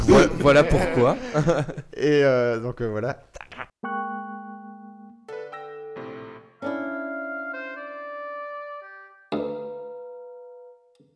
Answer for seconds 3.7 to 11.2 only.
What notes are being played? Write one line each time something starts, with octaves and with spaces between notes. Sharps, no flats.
G#3 A#3 G5 C#6 F#6
D3 A4 B4
G5 E6 A#6
A#1 A2 C3
C#4 D4 E4 F5
C5
D5
G4
D2 B4 F5 A#5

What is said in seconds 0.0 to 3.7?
vo- voilà pourquoi. Et euh, donc euh, voilà.